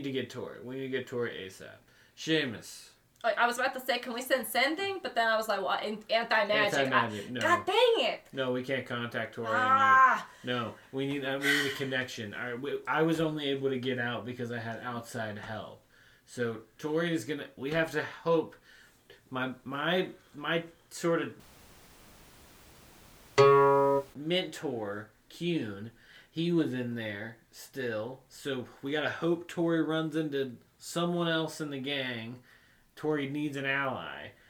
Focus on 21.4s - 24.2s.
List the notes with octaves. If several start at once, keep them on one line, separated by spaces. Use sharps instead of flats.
C#3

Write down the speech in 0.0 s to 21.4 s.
to get Tori. We need to get Tori ASAP. Seamus. I I was about to say, can we send sending? But then I was like, well, anti magic. No. God dang it! No, we can't contact Tori. Ah! No, we need uh, we need a connection. I, we- I was only able to get out because I had outside help. So Tori is gonna. We have to hope. My my my sort of